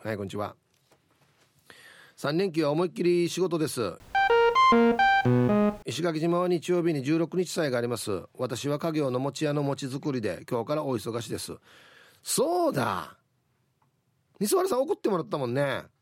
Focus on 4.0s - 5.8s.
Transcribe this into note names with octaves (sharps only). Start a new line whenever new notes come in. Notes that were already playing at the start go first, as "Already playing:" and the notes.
G5
A#4
C6
A#3
G5
B2
G#3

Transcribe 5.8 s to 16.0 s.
石垣島は日曜日に16日祭があります。私は家業の餅屋の餅作りで、今日からお忙しです。そうだ西原さん怒ってもらったもんね。